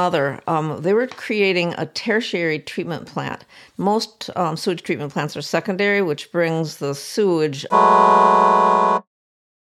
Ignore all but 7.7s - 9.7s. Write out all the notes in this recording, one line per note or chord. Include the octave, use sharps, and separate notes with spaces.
F#3 G#3 A3 B4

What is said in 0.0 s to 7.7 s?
other. Um, they were creating a tertiary treatment plant. Most um, sewage treatment plants are secondary, which brings the sewage